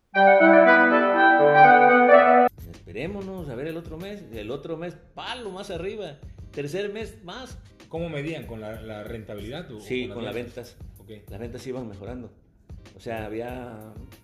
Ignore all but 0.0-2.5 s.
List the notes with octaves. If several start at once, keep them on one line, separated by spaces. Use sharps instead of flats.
G3 G5
F#5
E4 F#5
D5
B3 B4
G3 A4
E4 G5
D3
G5
B3 F#5
B3 F#5
D5
B3 E5
E5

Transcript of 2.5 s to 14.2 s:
Esperémonos a ver el otro mes. El otro mes, palo más arriba. Tercer mes, más. ¿Cómo medían? ¿Con la, la rentabilidad? o- Sí, o con las ventas? ventas. Ok. Las ventas iban mejorando. O sea, había